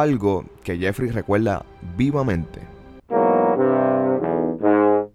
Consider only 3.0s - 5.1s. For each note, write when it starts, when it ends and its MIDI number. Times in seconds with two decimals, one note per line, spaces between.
3.11 3.53 40
3.11 3.53 44
3.11 3.53 47
3.11 3.53 54
3.11 3.53 58
3.56 4.13 43
3.56 4.13 48
4.18 4.52 35
4.18 4.52 40
4.61 4.98 44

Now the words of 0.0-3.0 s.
algo que Jeffrey recuerda vivamente